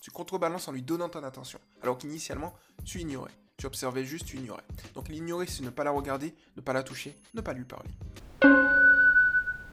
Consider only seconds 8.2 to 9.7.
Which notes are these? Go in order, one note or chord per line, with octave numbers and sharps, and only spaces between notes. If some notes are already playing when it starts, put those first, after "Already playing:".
C#4 C5 F#6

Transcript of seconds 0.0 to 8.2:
Tu contrebalances en lui donnant ton attention. Alors qu'initialement, tu ignorais. Tu observais juste, tu ignorais. Donc, l'ignorer, c'est ne pas la regarder, ne pas la toucher, ne pas lui parler.